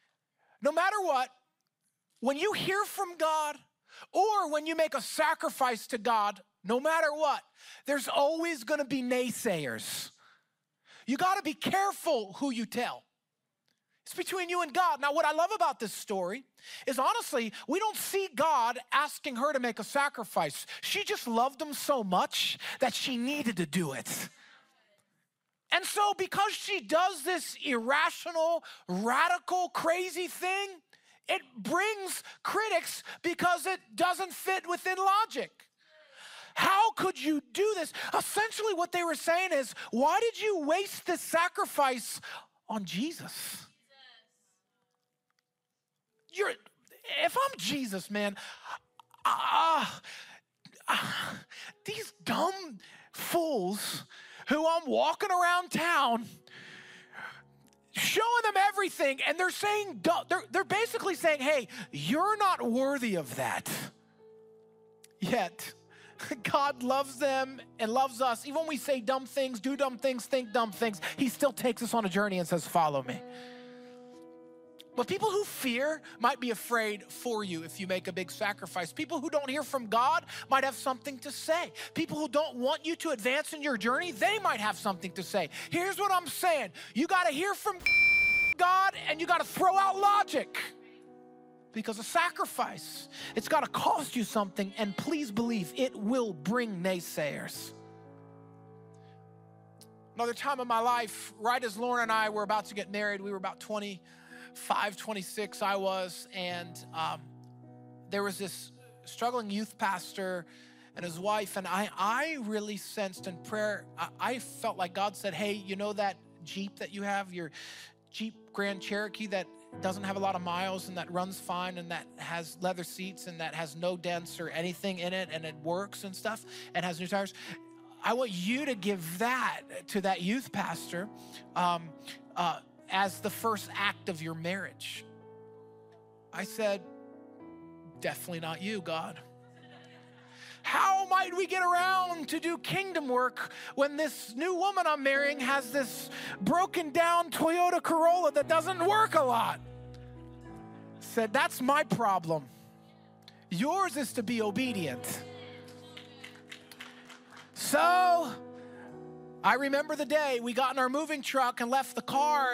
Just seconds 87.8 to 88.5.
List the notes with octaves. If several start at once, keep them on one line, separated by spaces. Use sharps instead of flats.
D7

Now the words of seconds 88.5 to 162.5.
God and you got to throw out logic. Because a sacrifice, it's got to cost you something, and please believe it will bring naysayers. Another time in my life, right as Lauren and I were about to get married, we were about 20 526 I was, and um, there was this struggling youth pastor and his wife, and I, I really sensed in prayer, I, I felt like God said, Hey, you know that Jeep that you have, your Jeep Grand Cherokee that doesn't have a lot of miles and that runs fine and that has leather seats and that has no dents or anything in it and it works and stuff and has new tires. I want you to give that to that youth pastor. Um, uh, as the first act of your marriage. I said, Definitely not you, God. How might we get around to do kingdom work when this new woman I'm marrying has this broken down Toyota Corolla that doesn't work a lot? Said, That's my problem. Yours is to be obedient. So, I remember the day we got in our moving truck and left the car,